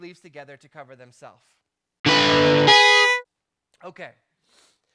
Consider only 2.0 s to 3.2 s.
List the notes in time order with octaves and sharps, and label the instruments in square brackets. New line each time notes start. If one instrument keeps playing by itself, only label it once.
[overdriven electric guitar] D3 B4
[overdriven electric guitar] G#4 [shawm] B4